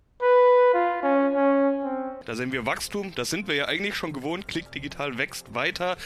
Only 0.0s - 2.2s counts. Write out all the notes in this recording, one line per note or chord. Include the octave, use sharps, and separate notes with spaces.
B4
F4
C#4
C#4
C4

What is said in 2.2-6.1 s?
Da sehen wir Wachstum. Das sind wir ja eigentlich schon gewohnt. Klick Digital wächst weiter.